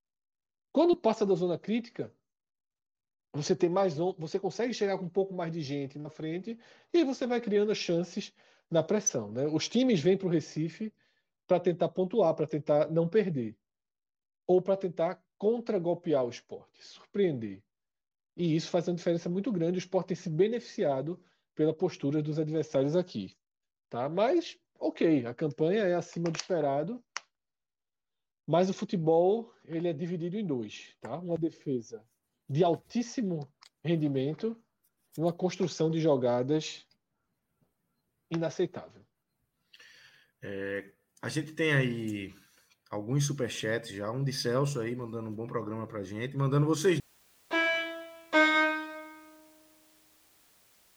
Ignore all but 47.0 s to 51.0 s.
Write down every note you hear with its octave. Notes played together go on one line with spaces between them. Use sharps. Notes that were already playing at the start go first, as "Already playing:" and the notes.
E4
D#4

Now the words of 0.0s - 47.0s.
Quando passa da zona crítica, você tem mais você consegue chegar com um pouco mais de gente na frente e você vai criando chances na pressão. Né? Os times vêm para o Recife para tentar pontuar, para tentar não perder. Ou para tentar contra-golpear o esporte, surpreender. E isso faz uma diferença muito grande. O esporte tem se beneficiado pela postura dos adversários aqui. Tá? Mas, ok, a campanha é acima do esperado. Mas o futebol ele é dividido em dois. Tá? Uma defesa de altíssimo rendimento e uma construção de jogadas inaceitável. É, a gente tem aí alguns superchats já, um de Celso aí mandando um bom programa pra gente, mandando vocês